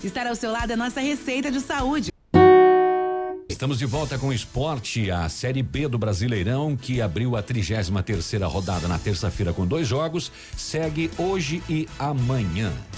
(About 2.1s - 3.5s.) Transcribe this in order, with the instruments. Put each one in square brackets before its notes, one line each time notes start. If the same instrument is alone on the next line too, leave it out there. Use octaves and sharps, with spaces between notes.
[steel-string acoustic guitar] D#4 F#4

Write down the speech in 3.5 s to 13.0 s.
Estamos de volta com o esporte, a Série B do Brasileirão, que abriu a 33 terceira rodada na terça-feira com dois jogos, segue hoje e amanhã.